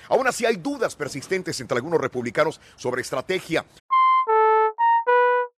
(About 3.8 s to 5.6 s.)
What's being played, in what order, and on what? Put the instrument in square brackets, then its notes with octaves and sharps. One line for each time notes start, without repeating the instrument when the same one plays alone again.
[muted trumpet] C6
A4
A#5
B4